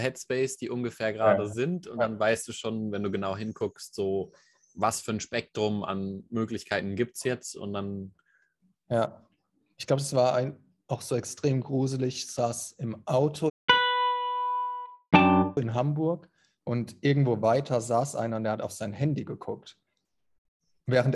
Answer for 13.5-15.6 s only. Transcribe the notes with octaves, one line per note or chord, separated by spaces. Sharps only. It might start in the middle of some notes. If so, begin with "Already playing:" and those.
B4
F#2 D4 G5 A5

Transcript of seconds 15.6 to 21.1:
in Hamburg und irgendwo weiter saß einer und der hat auf sein Handy geguckt, während